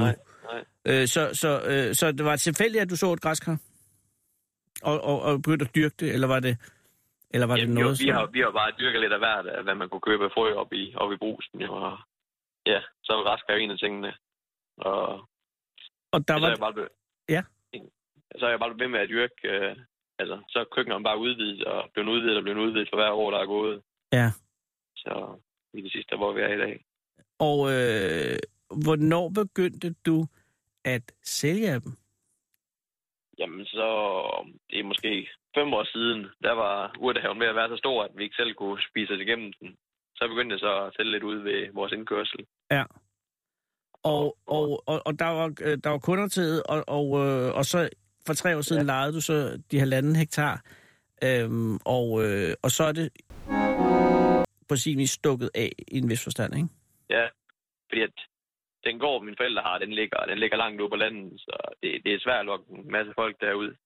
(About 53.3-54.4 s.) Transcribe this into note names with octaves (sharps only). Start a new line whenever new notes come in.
G#3 C4 C#4 D#4 C#5
F3 F#3 B3 C#4 D#4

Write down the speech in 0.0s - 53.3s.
Nej, nej. Øh, så, så, øh, så det var tilfældigt, at du så et græskar? Og, og, og begyndte at dyrke det, eller var det, eller var det Jamen, noget, jo, vi, har, vi har bare dyrket lidt af hvert, af, hvad man kunne købe af frø op i, op i brusen. Og, ja, så var græskar en af tingene. Og Og der så er var, jeg bare blevet, Ja. Så er jeg bare ved med at dyrke... Øh, altså, så er køkkenet bare udvidet, og blevet udvidet og blevet udvidet for hver år, der er gået. Ja. Så i det sidste, hvor vi er i dag. og øh, hvornår begyndte du at sælge af dem? Jamen, så det er måske fem år siden, der var urtehaven ved at være så stor, at vi ikke selv kunne spise os igennem den. Så begyndte jeg så at sælge lidt ud ved vores indkørsel. Ja. Og, og, og, og der, var, øh, der var kunder til, og, og, øh, og så for tre år siden ja. lejede du så de halvanden hektar, øhm, og, øh, og så er det